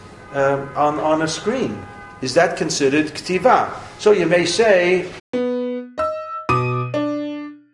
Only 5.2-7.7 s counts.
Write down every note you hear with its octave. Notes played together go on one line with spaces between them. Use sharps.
B3
D#5 E6
B2 D6 D#6 D#7
D4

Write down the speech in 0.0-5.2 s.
um, on, on a screen. Is that considered ktiva? So you may say,